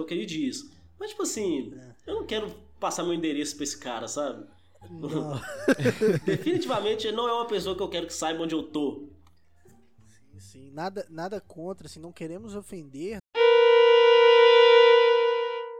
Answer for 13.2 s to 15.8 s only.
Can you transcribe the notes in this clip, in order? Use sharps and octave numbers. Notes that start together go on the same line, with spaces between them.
A#4 B4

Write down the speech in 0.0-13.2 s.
o que ele diz. Mas, tipo assim, eu não quero passar meu endereço pra esse cara, sabe? Não. Definitivamente ele não é uma pessoa que eu quero que saiba onde eu tô. Sim, nada, nada contra, assim, não queremos ofender,